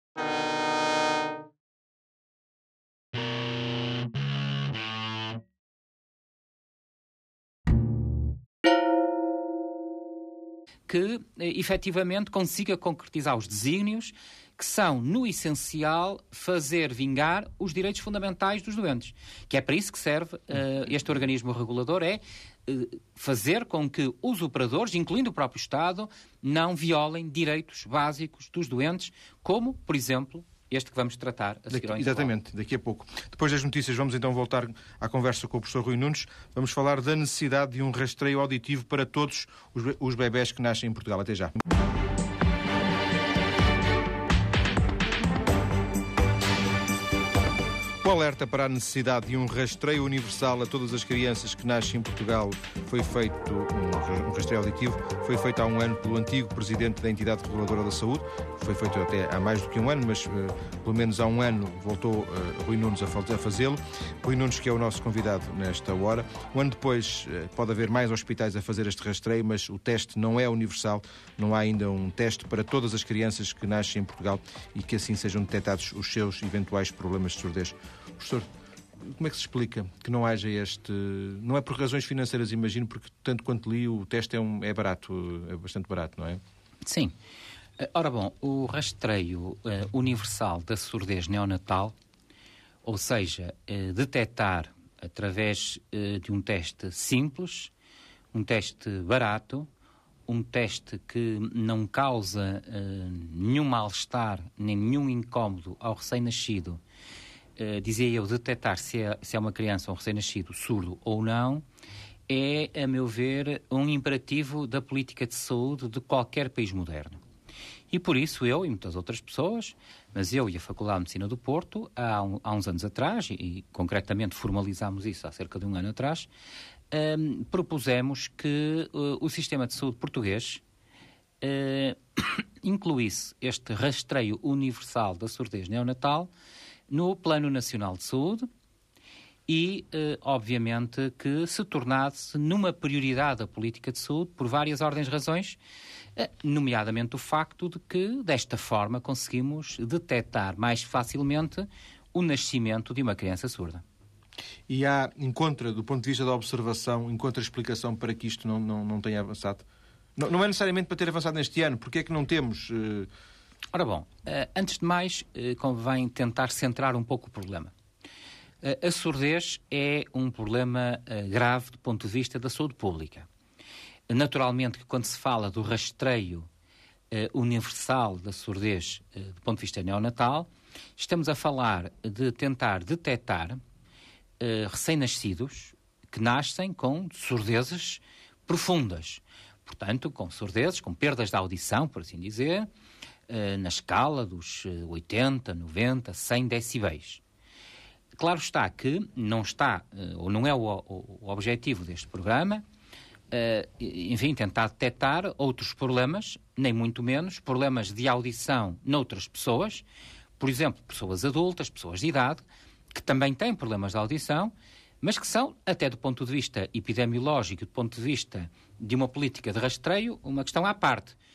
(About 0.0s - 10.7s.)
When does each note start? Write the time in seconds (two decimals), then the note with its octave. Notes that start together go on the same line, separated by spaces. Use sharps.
0.18 B2 D3 D#3 D#4
3.14 B2 A#4
4.15 C#2
4.73 A2
7.67 D2 A#2
8.64 E4 F4 C5 C#5 F5 A#5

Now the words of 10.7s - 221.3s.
que eh, efetivamente consiga concretizar os desígnios que são, no essencial, fazer vingar os direitos fundamentais dos doentes. Que é para isso que serve uh, este organismo regulador, é uh, fazer com que os operadores, incluindo o próprio Estado, não violem direitos básicos dos doentes, como, por exemplo, este que vamos tratar a seguir daqui, Exatamente, daqui a pouco. Depois das notícias, vamos então voltar à conversa com o professor Rui Nunes. Vamos falar da necessidade de um rastreio auditivo para todos os, os bebés que nascem em Portugal. Até já. Alerta para a necessidade de um rastreio universal a todas as crianças que nascem em Portugal foi feito, um rastreio auditivo, foi feito há um ano pelo antigo presidente da entidade reguladora da saúde, foi feito até há mais do que um ano, mas uh, pelo menos há um ano voltou uh, Rui Nunes a, fazê-lo. Rui Nunes, que é o nosso convidado nesta hora. Um ano depois uh, pode haver mais hospitais a fazer este rastreio, mas o teste não é universal, não há ainda um teste para todas as crianças que nascem em Portugal e que assim sejam detectados os seus eventuais problemas de surdez. Professor, como é que se explica que não haja este. Não é por razões financeiras, imagino, porque tanto quanto li, o teste é, um, é barato, é bastante barato, não é? Sim. Eh, ora bom, o rastreio uh, universal da surdez neonatal, ou seja, uh, detectar através uh, de um teste simples, um teste barato, um teste que não causa nenhum mal-estar nem nenhum incómodo ao recém-nascido, dizia eu, detectar se é, se é uma criança ou um recém-nascido surdo ou não, é, a meu ver, um imperativo da política de saúde de qualquer país moderno. E por isso eu e muitas outras pessoas, mas eu e a Faculdade de Medicina do Porto, há, um, há uns anos atrás, e, e, concretamente formalizámos isso há cerca de um ano atrás, um, propusemos que uh, o sistema de saúde português uh, incluísse este rastreio universal da surdez neonatal no Plano Nacional de Saúde e, uh, obviamente, que se tornasse numa prioridade da política de saúde por várias ordens de razões, eh, nomeadamente o facto de que, desta forma, conseguimos detectar mais facilmente o nascimento de uma criança surda. E há, encontra, do ponto de vista da observação, encontra explicação para que isto não, não, não tenha avançado? Não, não é necessariamente para ter avançado neste ano, porque é que não temos... Uh... Ora bom, uh, antes de mais, uh, convém tentar centrar um pouco o problema. a surdez é um problema grave do ponto de vista da saúde pública. Naturalmente que quando se fala do rastreio eh, universal da surdez eh, do ponto de vista neonatal, estamos a falar de tentar detectar eh, recém-nascidos que nascem com surdezes profundas. Portanto, com surdezes, com perdas da audição, por assim dizer, eh, na escala dos 80, 90, 100 decibéis. Claro está que não está, eh, ou não é o, o, objetivo deste programa, uh, enfim, tentar detectar outros problemas, nem muito menos, problemas de audição noutras pessoas, por exemplo, pessoas adultas, pessoas de idade, que também têm problemas de audição, mas que são, até do ponto de vista epidemiológico, do ponto de vista de uma política de rastreio, uma questão à parte.